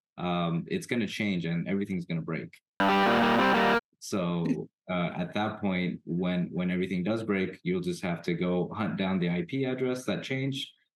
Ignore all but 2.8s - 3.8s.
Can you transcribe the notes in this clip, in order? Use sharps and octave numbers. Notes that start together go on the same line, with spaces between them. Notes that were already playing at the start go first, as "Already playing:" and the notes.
Already playing: G2
G3 G4
A#2 A#3
G3 A#3
G3 C4
G3 A#3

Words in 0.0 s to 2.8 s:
Um, it's going to change and everything's going to break.